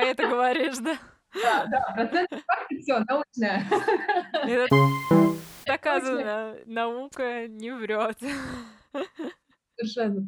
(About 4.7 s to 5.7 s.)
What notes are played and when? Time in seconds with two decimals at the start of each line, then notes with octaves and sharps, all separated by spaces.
4.71 C#3 C6
5.11 E3 G3